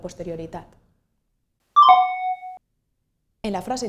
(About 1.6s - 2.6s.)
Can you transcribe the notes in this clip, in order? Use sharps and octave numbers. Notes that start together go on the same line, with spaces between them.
D6
C6
F#5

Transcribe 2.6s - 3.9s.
En la frase